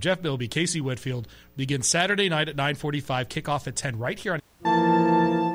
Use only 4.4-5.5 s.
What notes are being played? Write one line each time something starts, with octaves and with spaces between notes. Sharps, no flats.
E3 F3 A#3 A5